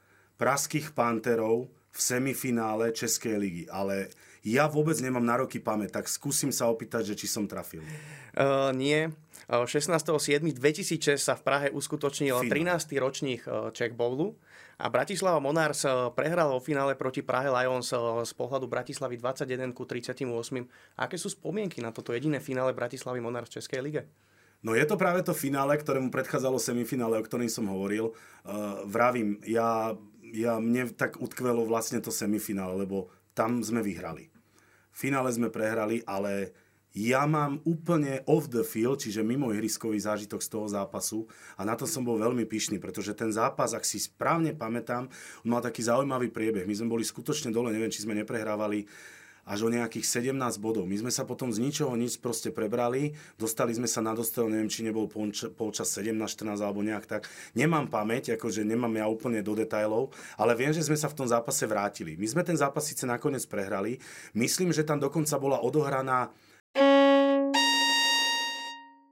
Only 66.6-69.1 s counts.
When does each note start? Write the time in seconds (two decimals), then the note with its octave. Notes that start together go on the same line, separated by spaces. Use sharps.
66.76 C#4
67.54 A#5